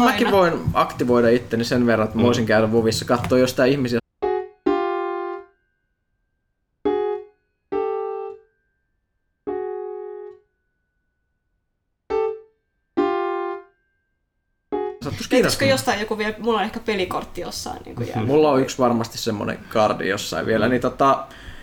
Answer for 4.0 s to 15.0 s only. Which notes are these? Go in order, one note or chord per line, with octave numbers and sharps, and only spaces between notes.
F#4 G#4
F4 G4
F#4 G#4
G4 A4
F#4 G#4
G4 A4
F4 G4
F#4 G#4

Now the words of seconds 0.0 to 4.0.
aina. mäkin voin aktivoida itteni sen verran, että mä voisin käydä vovissa katsoa, jos tää ihmisiä